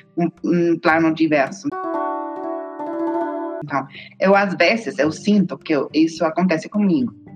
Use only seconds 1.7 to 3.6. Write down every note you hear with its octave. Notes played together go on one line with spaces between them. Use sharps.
F#4
E4
D4 F#4
F#4
E4
D4
E4
D4
E4
D4
E4
D4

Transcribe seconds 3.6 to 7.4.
Então, eu às vezes eu sinto que eu, isso acontece comigo.